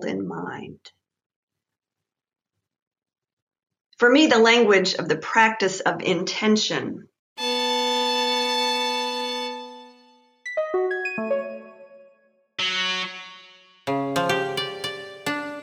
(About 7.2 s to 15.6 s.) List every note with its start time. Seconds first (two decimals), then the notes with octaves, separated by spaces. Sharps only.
7.39 B3 A5
10.46 B6
10.57 D#5
10.74 F#4
10.91 G#6
11.05 D#7
11.18 A3
11.30 C#5
12.60 F#3
13.87 C#3
14.16 F3
14.29 G4
14.57 D5
14.84 D5
15.26 D4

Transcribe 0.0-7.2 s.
in mind? For me, the language of the practice of intention